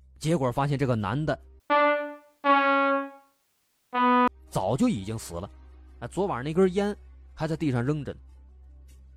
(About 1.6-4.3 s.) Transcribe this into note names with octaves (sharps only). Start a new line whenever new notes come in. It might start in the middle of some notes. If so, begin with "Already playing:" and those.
D4
C#4
B3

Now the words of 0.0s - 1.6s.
结果发现这个男的